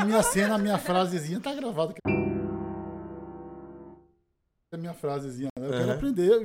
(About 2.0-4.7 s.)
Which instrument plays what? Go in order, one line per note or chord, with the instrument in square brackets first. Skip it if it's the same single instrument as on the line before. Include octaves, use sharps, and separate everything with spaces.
[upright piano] C#2 G2 E3 F#4 D7 E7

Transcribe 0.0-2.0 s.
minha cena, a minha frasezinha, tá gravada que